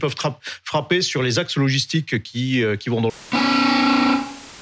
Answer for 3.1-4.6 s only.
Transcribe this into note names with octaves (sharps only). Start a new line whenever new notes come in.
B3 C#4 G#5